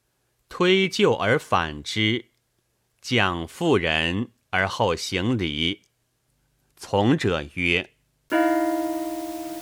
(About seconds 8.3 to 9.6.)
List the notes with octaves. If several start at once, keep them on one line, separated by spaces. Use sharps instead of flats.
D#4 E4 D#5 F5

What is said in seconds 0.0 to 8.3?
推就而反之，讲妇人而后行礼。从者曰。